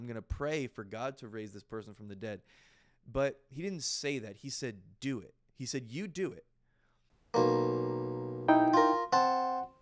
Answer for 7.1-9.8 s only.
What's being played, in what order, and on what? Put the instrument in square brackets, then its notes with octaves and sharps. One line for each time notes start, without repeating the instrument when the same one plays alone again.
[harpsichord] B1 A#3
[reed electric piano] D#4 E4 G5
[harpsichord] F4 A#4
[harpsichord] C4 A5 [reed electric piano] F#5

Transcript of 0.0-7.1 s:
I'm going to pray for God to raise this person from the dead. But he didn't say that. He said, do it. He said, you do it.